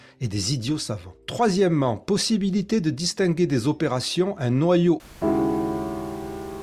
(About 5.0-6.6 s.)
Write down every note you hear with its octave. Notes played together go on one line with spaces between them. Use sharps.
D#2 C#3 G#3 C#4 E4 F#4